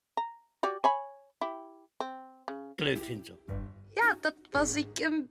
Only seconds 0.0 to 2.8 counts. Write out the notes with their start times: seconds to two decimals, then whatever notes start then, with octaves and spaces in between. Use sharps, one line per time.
0.17 A#5
0.63 F#4 G4 D5
0.84 C#5 G#5 B5
1.41 E4 G4
2.00 C4
2.48 C#3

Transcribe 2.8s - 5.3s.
leuk vind. Zo. Ja, dat was ik een